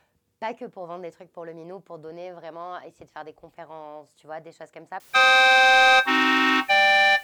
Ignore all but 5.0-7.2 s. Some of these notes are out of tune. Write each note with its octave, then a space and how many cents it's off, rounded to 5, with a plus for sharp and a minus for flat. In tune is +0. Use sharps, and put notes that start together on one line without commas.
C5 +0 G5 -15 D#6 +20
C4 +0 D#4 +0 F#4 +10
D5 +15 G5 +0